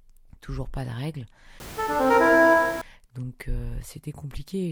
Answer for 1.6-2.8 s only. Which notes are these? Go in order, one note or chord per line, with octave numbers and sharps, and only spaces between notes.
A4
D4
C4
A#4
E4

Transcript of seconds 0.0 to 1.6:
toujours pas de règles.